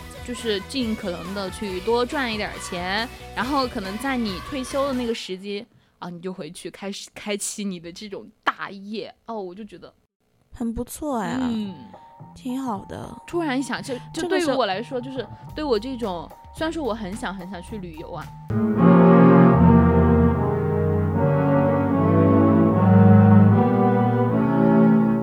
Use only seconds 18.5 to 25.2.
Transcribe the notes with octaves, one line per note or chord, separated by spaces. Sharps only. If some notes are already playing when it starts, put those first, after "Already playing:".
Already playing: A2 G#3
C3 F3 A#3 C#4
E2 C3 F3 A#3
F#2 D#3 G#3
G2 D3 F#3 A#3 C#4
G2 E3 A3 C#4
G#2 D#3 F#3
A#2 G3 B3
C3 E3 A3 C#4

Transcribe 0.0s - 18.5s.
就是尽可能的去多赚一点钱，然后可能在你退休的那个时机啊，你就回去开始开启你的这种大业哦，我就觉得，很不错呀，嗯，挺好的。突然一想，就就对于我来说，就是对我这种，虽然说我很想很想去旅游啊，